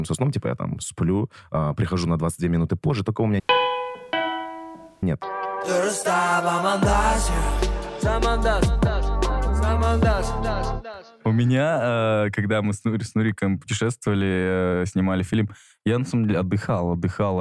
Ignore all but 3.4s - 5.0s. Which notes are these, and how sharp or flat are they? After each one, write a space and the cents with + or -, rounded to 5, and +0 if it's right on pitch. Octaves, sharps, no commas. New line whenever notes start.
B4 +20 G#5 +0
E4 -20 F#5 +25